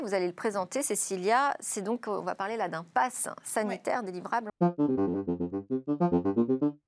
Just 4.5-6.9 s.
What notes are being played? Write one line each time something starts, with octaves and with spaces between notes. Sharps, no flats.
F3
D3
C3
G2
F2
G2
F2
F2
G2
C3
D3
F3
F2
G2
A#2
C3
D3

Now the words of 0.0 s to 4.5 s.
Vous allez le présenter Cécilia, c'est donc, on va parler là d'un pass sanitaire délivrable